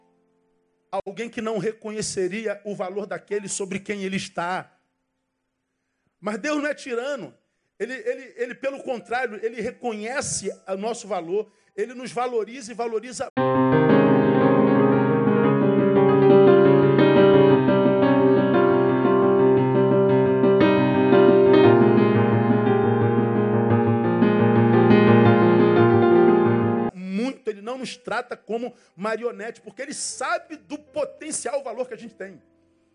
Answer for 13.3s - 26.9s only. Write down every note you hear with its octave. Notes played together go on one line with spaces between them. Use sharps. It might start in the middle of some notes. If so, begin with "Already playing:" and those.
C3 C4
C3
D#3
G#3 C#4
C3
C3
C4
D#3 C#4
G#3
C#4
C3 G#4
C3 A#4
D#3
G#3
A#4
C#3 G#4
G3
G3
C#3 G4
C#3 G#4
G4
G3
G3 F4
C#3
C#3
G3 D#4
G3
C#3
C3
G3
G3
C3 C#4
C3
G3
G3 F4
C3
C3
G3 F4
G3
C3
C3
G3
G3
C3
C3
G3
G3 D#4
C3
C3
G3 F4
G3
C3
D#4
A#2 F4
G#3
G#3
A#2
A#2
G#3
G#3 G4
A#2
A#2
G#3
G#3
A#2
A#2 G#4
A#2
F3
G#3
A#2
A#2
F3 G4
G#3
A#2
A#2 F4
F3
G#3
A#2 F4
A#2 G4
F4
F3 G4
G#3 G#4
A#2
A#2